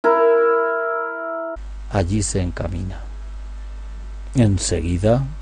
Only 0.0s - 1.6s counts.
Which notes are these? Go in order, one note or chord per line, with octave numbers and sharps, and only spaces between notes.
E4 A#4